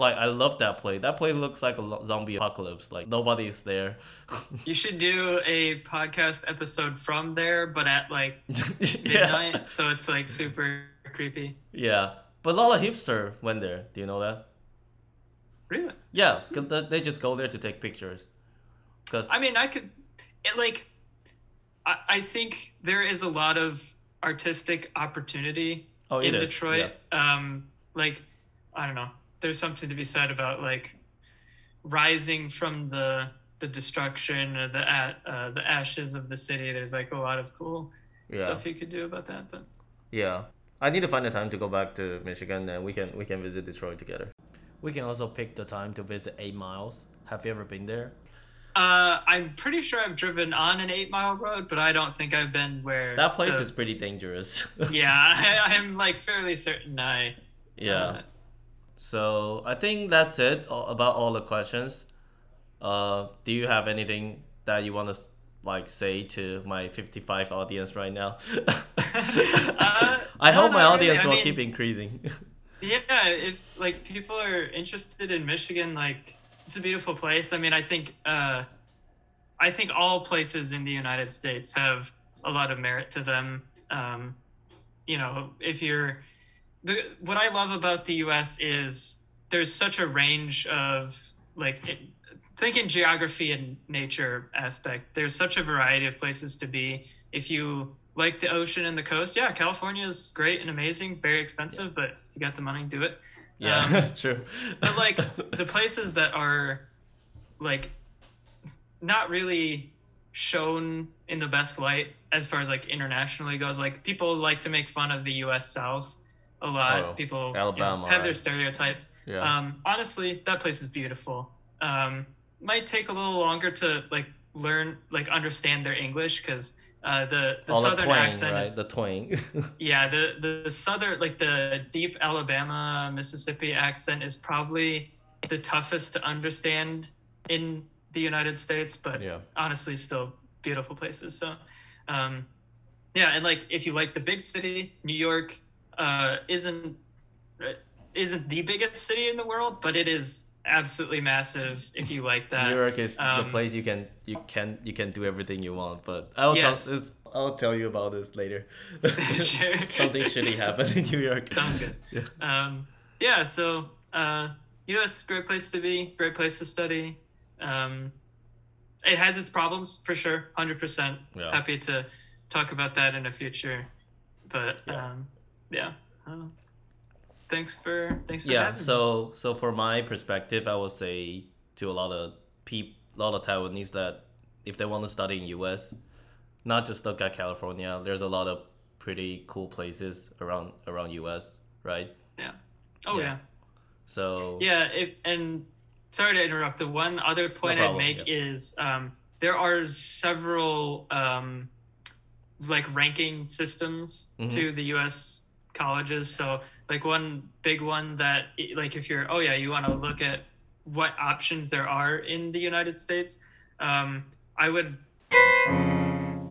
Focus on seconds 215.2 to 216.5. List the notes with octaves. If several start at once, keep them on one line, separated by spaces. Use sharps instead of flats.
B4 C5
F2 C#3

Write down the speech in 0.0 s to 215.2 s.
Like I love that play. That play looks like a zombie apocalypse. Like nobody's there. You should do a podcast episode from there, but at like yeah. midnight, so it's like super creepy. Yeah, but a lot of hipster went there. Do you know that? Really? Yeah, 'cause they- they just go there to take pictures. Cause I mean, I could, it like, I, I think there is a lot of artistic opportunity oh, in is, Detroit. Um, like, I don't know. There's something to be said about like rising from the the destruction or the a- uh, the ashes of the city. There's like a lot of cool Yeah, yeah, stuff you could do about that. But yeah. I need to find the time to go back to Michigan, and we can we can visit Detroit together. We can also pick the time to visit Eight Miles. Have you ever been there? Uh, I'm pretty sure I've driven on an eight mile road, but I don't think I've been where That place the- is pretty dangerous. yeah, I, I'm like fairly certain I. yeah. uh, So I think that's it about all the questions. Uh, do you have anything that you want to like say to my 55 audience right now? I hope my really. audience I will mean- keep increasing. Yeah, if like people are interested in Michigan, like it's a beautiful place. I mean, I think uh, I think all places in the United States have a lot of merit to them. Um, you know, if you're the what I love about the U.S. is there's such a range of like it, thinking geography and nature aspect. There's such a variety of places to be. If you like the ocean and the coast, yeah, California is great and amazing, very expensive, but if you got the money, do it. Yeah, true. But like the places that are like not really shown in the best light as far as like internationally goes, like people like to make fun of the U.S. South a lot. Oh, people you know, Alabama, have their stereotypes. Yeah. Um, honestly, that place is beautiful. Um, might take a little longer to like learn, like understand their English because uh, the the all the southern twang, accent right? is The twang. yeah the the southern like the deep Alabama Mississippi accent is probably the toughest to understand in the United States, but yeah. honestly, still beautiful places. So, um, yeah, and like if you like the big city, New York uh, isn't isn't the biggest city in the world, but it is absolutely massive if you like that. New York is the um, place you can you can you can do everything you want. But I'll Yes. tell this. I'll tell you about this later. Sure. Something shitty happened in New York. Sounds good. Yeah. Um, yeah, so uh, U.S. great place to be, great place to study. Um, it has its problems for sure, hundred percent. Happy to talk about that in the future, but Yeah. um, yeah. Thanks for thanks for yeah having me. so so for my perspective i would say to a lot of people, a lot of taiwanese that if they want to study in us not just look at california there's a lot of pretty cool places around around us right Yeah. Oh Yeah. yeah. so Yeah, it, and sorry to interrupt. The one other point problem, I'd make yeah. is um, there are several um, like ranking systems Mhm. to the U.S. colleges. So like one big one that like if you're oh yeah you want to look at what options there are in the United States, um, I would